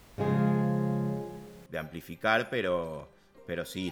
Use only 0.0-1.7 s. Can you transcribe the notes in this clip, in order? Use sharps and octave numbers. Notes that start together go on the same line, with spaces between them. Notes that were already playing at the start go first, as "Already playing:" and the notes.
C#3 F3 G#3 G#4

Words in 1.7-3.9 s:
de amplificar, pero, pero sí,